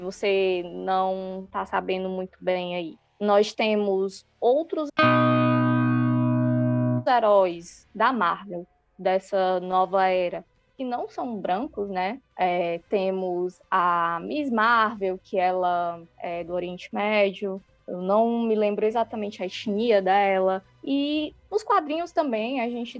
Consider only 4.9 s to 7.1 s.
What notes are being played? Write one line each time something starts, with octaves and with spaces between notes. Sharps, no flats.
B2 D#4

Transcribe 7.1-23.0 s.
heróis da Marvel dessa nova era, que não são brancos, né? É, temos a Miss Marvel, que ela é do Oriente Médio, eu não me lembro exatamente a etnia dela. E nos quadrinhos também a gente